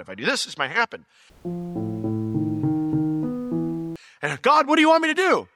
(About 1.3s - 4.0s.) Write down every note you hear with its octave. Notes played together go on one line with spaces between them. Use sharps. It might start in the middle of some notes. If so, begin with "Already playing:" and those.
F3
A2
A2
D#3
D#3
D#3
B3
E3